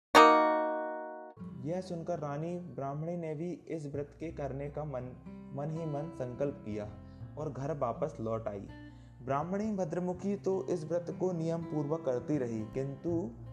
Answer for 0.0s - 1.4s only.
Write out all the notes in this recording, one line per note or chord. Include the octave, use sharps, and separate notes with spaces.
A#3 D#4 F#4